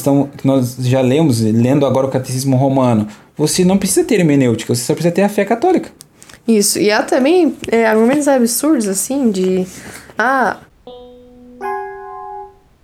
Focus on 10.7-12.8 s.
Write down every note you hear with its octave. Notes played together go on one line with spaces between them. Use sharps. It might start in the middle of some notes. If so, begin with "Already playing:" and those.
B3
G4 F#5 G#5 C6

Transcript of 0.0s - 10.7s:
estamos, que nós já lemos, lendo agora o catecismo romano, você não precisa ter hermenêutica, você só precisa ter a fé católica. Isso. E há também é, argumentos absurdos, assim, de. Ah,